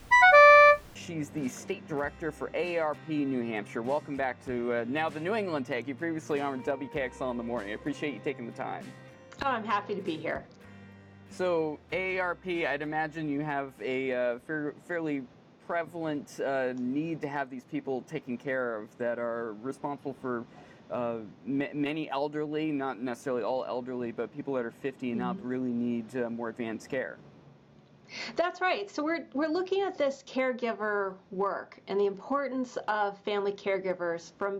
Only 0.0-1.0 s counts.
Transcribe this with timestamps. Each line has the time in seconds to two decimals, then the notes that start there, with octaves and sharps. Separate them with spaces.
0.12 B5
0.22 F#5
0.33 D5